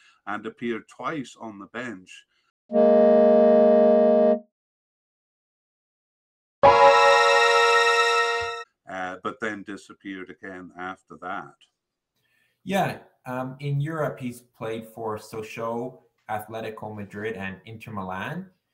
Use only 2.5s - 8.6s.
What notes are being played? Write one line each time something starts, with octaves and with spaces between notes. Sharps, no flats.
G#3 A#3
A#4 C#5 F5 G#5 B5 E6 A#6